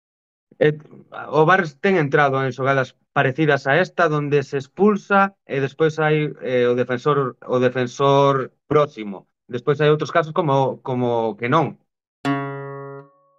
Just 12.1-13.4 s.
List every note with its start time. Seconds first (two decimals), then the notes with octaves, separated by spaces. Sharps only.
12.25 C#3